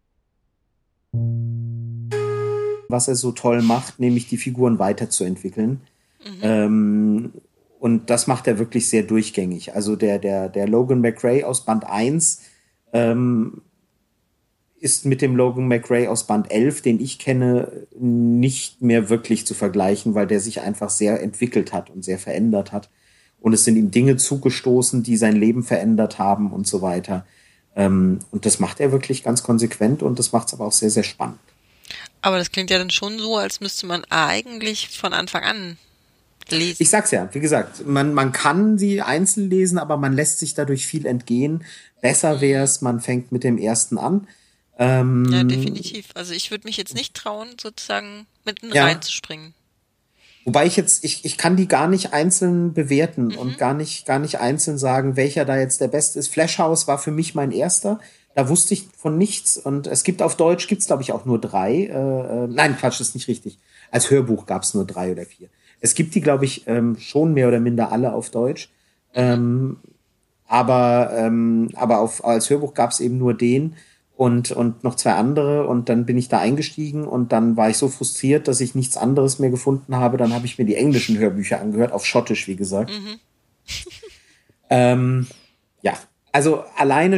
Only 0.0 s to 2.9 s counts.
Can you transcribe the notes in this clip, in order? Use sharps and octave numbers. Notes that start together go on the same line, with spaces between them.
A#2
G#4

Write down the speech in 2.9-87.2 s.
was er so toll macht, nämlich die Figuren weiterzuentwickeln. Mhm. Ähm, und das macht er wirklich sehr durchgängig. Also der, der, der Logan McRae aus Band 1 ähm, ist mit dem Logan McRae aus Band 11, den ich kenne, nicht mehr wirklich zu vergleichen, weil der sich einfach sehr entwickelt hat und sehr verändert hat. Und es sind ihm Dinge zugestoßen, die sein Leben verändert haben und so weiter. Ähm, und das macht er wirklich ganz konsequent und das macht es aber auch sehr, sehr spannend. Aber das klingt ja dann schon so, als müsste man eigentlich von Anfang an lesen. Ich sag's ja, wie gesagt, man, man kann sie einzeln lesen, aber man lässt sich dadurch viel entgehen. Besser wäre es, man fängt mit dem ersten an. Ähm, ja, definitiv. Also ich würde mich jetzt nicht trauen, sozusagen mitten ja. reinzuspringen. Wobei ich jetzt, ich, ich kann die gar nicht einzeln bewerten mhm. und gar nicht, gar nicht einzeln sagen, welcher da jetzt der beste ist. Flash House war für mich mein erster. Da wusste ich von nichts und es gibt auf Deutsch, gibt's glaube ich auch nur drei. Äh, äh, nein, Quatsch, ist nicht richtig. Als Hörbuch gab's nur drei oder vier. Es gibt die, glaube ich, ähm, schon mehr oder minder alle auf Deutsch. Ähm, aber ähm, aber auf, als Hörbuch gab's eben nur den und, und noch zwei andere und dann bin ich da eingestiegen und dann war ich so frustriert, dass ich nichts anderes mehr gefunden habe. Dann habe ich mir die englischen Hörbücher angehört, auf Schottisch, wie gesagt. Mhm. ähm, ja, also alleine